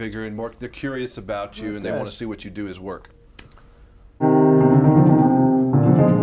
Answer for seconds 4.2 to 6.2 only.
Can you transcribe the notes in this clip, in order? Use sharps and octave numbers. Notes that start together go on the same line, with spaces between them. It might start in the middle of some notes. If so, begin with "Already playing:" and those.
Already playing: C3 D#3
C3
D3
D#3
D3 F3
C3 D#3
C3
A#2 D3
D3 F3
F3 G#3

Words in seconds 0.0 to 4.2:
bigger and more. They're curious about you and they want to see what you do as work.